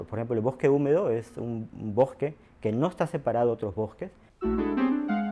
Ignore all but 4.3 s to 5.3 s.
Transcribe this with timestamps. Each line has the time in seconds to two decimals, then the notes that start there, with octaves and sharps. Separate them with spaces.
4.41 A#1 A3 E4 F#4 E6
4.57 G#3 D4 E4 F#4 G#4 A4
4.76 B3 C4 G4 G#4 C5 C#5
4.91 D4
5.08 G#3 F5 F#5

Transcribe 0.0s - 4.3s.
Por ejemplo, el bosque húmedo es un, bosque que no está separado de otros bosques,